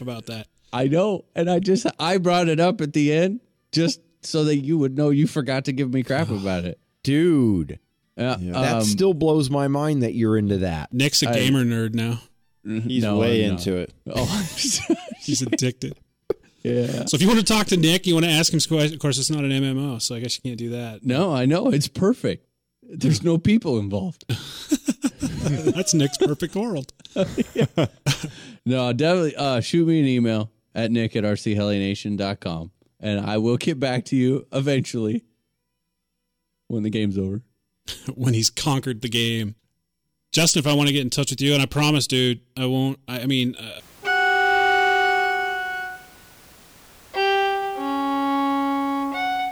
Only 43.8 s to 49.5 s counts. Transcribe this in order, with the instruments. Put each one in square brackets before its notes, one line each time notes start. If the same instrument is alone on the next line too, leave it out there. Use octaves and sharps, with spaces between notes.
[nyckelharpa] F#4 F#5 [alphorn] G4
[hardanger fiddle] G4
C#4
F#5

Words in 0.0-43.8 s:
about that. I know, and I just I brought it up at the end just so that you would know you forgot to give me crap about it. Dude, Uh, that um, still blows my mind that you're into that. Nick's a I- gamer nerd now. He's No, way no. into it. Oh, He's addicted. yeah. So if you want to talk to Nick, you want to ask him questions. Of course, it's not an MMO, so I guess you can't do that. No, I know it's perfect. There's no people involved. That's Nick's perfect world. No, definitely uh, shoot me an email at nick at rchelination.com and I will get back to you eventually when the game's over. when he's conquered the game. Justin, if I want to get in touch with you, and I promise, dude, I won't. I, I mean, uh,